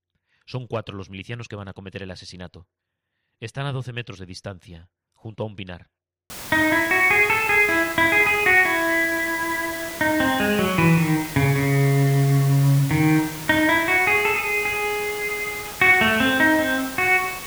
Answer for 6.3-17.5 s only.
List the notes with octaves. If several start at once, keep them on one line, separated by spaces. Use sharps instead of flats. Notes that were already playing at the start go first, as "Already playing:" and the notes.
D#4
E4
F#4
G#4
A4
G#4
E4
E4
G#4
G#4
F#4
E4
D#4
C4
G#3
F#3
E3
D#3
C#3
C#3
D#3
D#4
E4
F#4
G#4
A4
G#4
G#4
F#4
A3
C4
D#4
C4
F#4